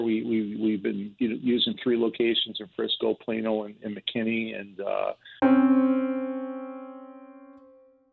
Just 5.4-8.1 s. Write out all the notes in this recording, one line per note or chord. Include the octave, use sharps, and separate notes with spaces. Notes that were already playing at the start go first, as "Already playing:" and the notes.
C4 C#4